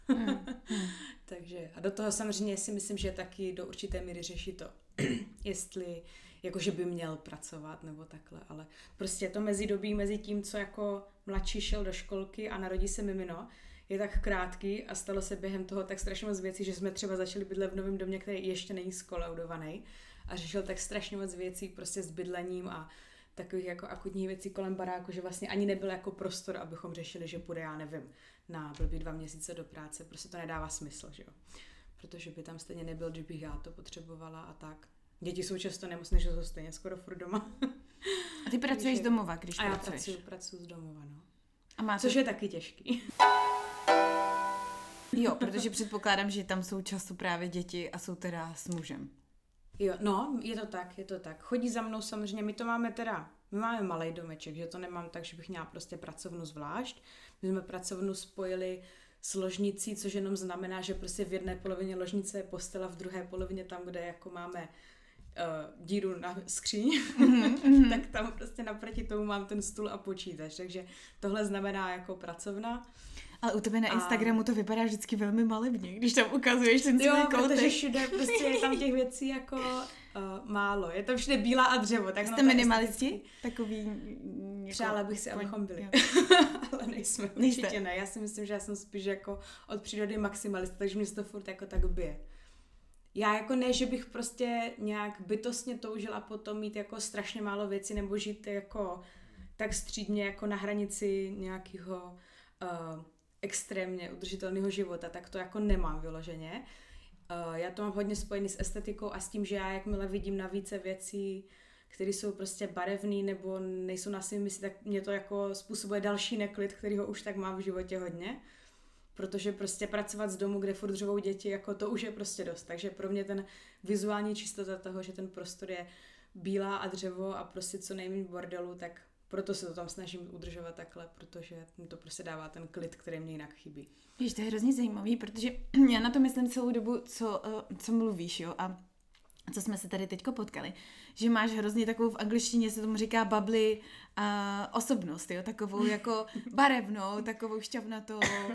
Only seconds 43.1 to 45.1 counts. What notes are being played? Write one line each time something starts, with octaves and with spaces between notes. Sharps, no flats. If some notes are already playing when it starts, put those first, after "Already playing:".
G#4 F#5 A5 B5
G3 E4 B4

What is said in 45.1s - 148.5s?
Jo, protože předpokládám, že tam jsou často právě děti a jsou teda s mužem. Jo, no, je to tak, je to tak. Chodí za mnou samozřejmě, my to máme teda, my máme malý domeček, že to nemám tak, že bych měla prostě pracovnu zvlášť. My jsme pracovnu spojili s ložnicí, což jenom znamená, že prostě v jedné polovině ložnice je postela, v druhé polovině tam, kde jako máme uh, díru na skříň, mm-hmm. tak tam prostě naproti tomu mám ten stůl a počítač. Takže tohle znamená jako pracovna. Ale u tebe na Instagramu to vypadá vždycky velmi malebně, když tam ukazuješ ten svůj Jo, koutek. protože všude prostě je tam těch věcí jako uh, málo. Je to všude bílá a dřevo. Tak Jste je minimalisti? estetický. Takový... mm, Jako... Přála bych si, abychom byli. Ale nejsme, Nejste. určitě ne. Já si myslím, že já jsem spíš jako od přírody maximalista, takže mě se to furt jako tak bije. Já jako ne, že bych prostě nějak bytostně toužila potom mít jako strašně málo věcí nebo žít jako tak střídně jako na hranici nějakého uh, extrémně udržitelného života, tak to jako nemám vyloženě. Uh, já to mám hodně spojený s estetikou a s tím, že já jakmile vidím na více věcí, které jsou prostě barevné nebo nejsou na svým místě, tak mě to jako způsobuje další neklid, který ho už tak mám v životě hodně. Protože prostě pracovat z domu, kde furt děti, jako to už je prostě dost. Takže pro mě ten vizuální čistota toho, že ten prostor je bílá a dřevo a prostě co nejméně bordelu, tak proto se to tam snažím udržovat takhle, protože mi to prostě dává ten klid, který mě jinak chybí. Víš, to je hrozně zajímavý, protože já na to myslím celou dobu, co, eh, co mluvíš, jo, a co jsme se tady teďko potkali, že máš hrozně takovou v angličtině se tomu říká bubbly uh, osobnost, jo, takovou jako barevnou, takovou šťavnatou,